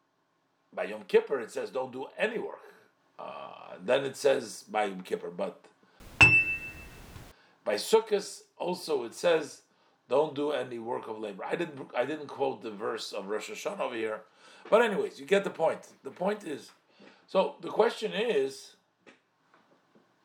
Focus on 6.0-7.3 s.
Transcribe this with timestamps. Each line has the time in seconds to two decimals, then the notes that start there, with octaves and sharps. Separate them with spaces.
6.21 E7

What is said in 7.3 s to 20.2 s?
by Sukkot also it says don't do any work of labor. I didn't I didn't quote the verse of Rosh Hashanah over here, but anyways, you get the point. The point is, so the question is,